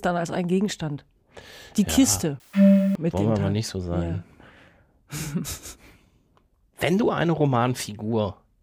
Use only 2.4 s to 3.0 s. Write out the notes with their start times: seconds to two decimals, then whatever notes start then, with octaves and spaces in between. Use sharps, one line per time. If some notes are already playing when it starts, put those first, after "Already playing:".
2.54 G3